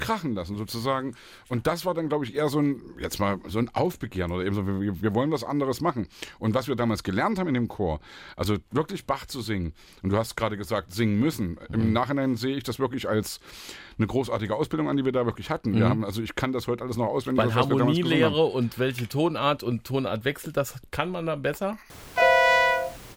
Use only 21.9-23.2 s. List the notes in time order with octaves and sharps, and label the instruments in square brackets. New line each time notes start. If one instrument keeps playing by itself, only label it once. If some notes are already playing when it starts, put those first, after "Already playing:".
[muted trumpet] B4 [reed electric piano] C5 E5 F5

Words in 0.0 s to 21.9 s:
krachen lassen sozusagen. Und das war dann, glaube ich, eher so ein, jetzt mal so ein Aufbegehren oder eben so, wir, wir wollen was anderes machen. Und was wir damals gelernt haben in dem Chor, also wirklich Bach zu singen. Und du hast gerade gesagt, singen müssen. Im Mhm. Nachhinein sehe ich das wirklich als eine großartige Ausbildung an, die wir da wirklich hatten. Wir haben, also ich kann das heute alles noch auswendig. Mhm. Weil. Harmonielehre und welche Tonart und Tonartwechsel, das kann man da besser?